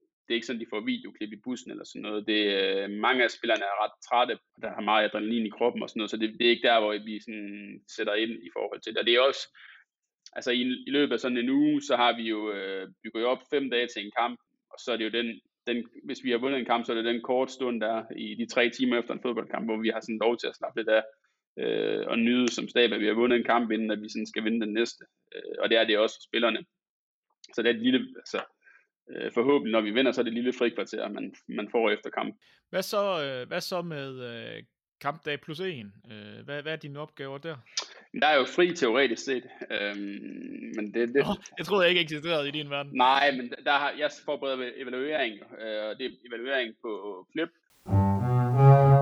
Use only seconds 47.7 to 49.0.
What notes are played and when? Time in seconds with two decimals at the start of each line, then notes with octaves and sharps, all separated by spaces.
47.87 G2
48.21 B2
48.56 C#3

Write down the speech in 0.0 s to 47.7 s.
det er ikke sådan, de får videoklip i bussen eller sådan noget. Det, øh, mange af spillerne er ret trætte, og der har meget adrenalin i kroppen og sådan noget, så det, det er ikke der, hvor vi sådan sætter ind i forhold til det. Og det er også, altså i, i løbet af sådan en uge, så har vi jo øh, bygget jo op fem dage til en kamp, og så er det jo den, den, hvis vi har vundet en kamp, så er det den kort stund der i de tre timer efter en fodboldkamp, hvor vi har sådan lov til at slappe lidt af øh, og nyde som stab, at vi har vundet en kamp, inden at vi sådan skal vinde den næste. Øh, og det er det også for spillerne. Så det er et lille, altså, øh, forhåbentlig, når vi vinder, så er det et lille frikvarter, man, man får efter kamp. Hvad så, øh, hvad så med øh, kampdag plus en? Øh, hvad, hvad er dine opgaver der? Der er jo fri teoretisk set. Øhm, men det, det... Oh, jeg troede ikke eksisterede i din verden. Nej, men der har, jeg forbereder evaluering, øh, og det er evaluering på klip,